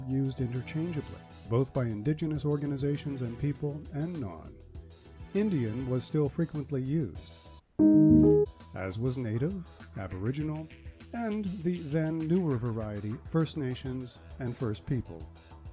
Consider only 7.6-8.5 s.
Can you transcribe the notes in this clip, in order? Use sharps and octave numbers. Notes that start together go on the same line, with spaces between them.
G#3 D#4
D#3
D#2
G#4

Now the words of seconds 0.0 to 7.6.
used interchangeably, both by Indigenous organizations and people and non. Indian was still frequently used,